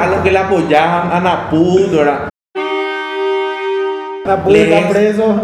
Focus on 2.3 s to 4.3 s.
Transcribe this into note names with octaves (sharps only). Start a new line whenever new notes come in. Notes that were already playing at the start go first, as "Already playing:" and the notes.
D#4 G4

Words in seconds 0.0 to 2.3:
A los que le apoyaban, a Napud, ¿verdad?